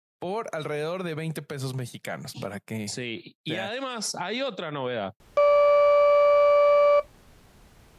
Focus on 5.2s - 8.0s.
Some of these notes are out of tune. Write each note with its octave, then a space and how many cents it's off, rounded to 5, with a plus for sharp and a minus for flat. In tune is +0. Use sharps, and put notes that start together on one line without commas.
D5 -20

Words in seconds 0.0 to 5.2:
por alrededor de 20 pesos mexicanos para que Sí, y Ya. además hay otra novedad.